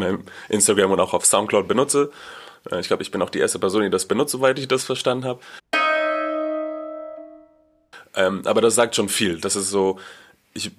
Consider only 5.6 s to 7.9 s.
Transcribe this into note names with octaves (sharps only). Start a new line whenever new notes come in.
D#4 C#5 D#5 E5